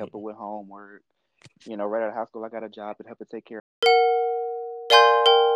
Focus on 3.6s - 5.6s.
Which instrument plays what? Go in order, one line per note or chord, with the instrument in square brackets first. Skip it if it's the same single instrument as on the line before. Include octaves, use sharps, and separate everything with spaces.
[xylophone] A#4 F#5
A#4 D5 F5 G#5 C6 G6
A#4 G5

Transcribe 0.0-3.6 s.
helping with homework. You know, right out of high school, I got a job and helping take care